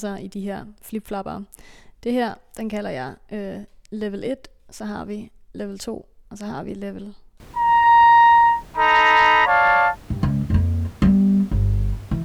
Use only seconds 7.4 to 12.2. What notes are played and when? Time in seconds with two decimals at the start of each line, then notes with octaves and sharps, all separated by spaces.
7.57 A#5
8.77 D#4 A4 A#5 B5
9.47 C#5 D5 F5 A5
10.10 G2
10.23 C#2
10.50 F2 A#3
11.02 G3 B3
11.51 G1
12.11 E3